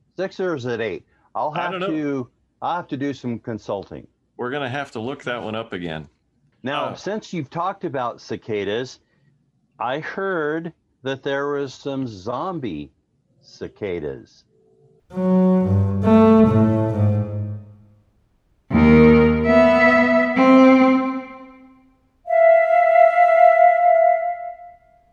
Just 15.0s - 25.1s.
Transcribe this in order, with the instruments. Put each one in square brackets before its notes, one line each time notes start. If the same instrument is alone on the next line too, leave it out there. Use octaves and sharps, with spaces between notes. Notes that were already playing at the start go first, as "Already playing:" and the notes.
[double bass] F#3
G2
A3
A2
G#2
[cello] D#2 A#4
B3 E5
C4
[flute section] E5 F5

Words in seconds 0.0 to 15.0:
Six or is it eight? I'll I have don't know. to, I'll have to do some consulting. We're gonna have to look that one up again. Now, Oh. since you've talked about cicadas, I heard that there was some zombie cicadas.